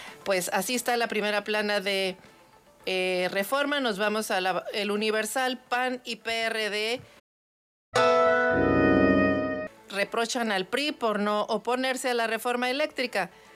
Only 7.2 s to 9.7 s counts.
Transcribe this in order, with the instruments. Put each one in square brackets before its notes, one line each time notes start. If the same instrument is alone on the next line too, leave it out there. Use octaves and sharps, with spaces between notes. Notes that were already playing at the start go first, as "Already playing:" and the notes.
[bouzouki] B3 A4 [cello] E5
[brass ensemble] C2 F#2 [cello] D#5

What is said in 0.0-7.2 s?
Pues así está la primera plana de eh, reforma. Nos vamos a el Universal, PAN y PRD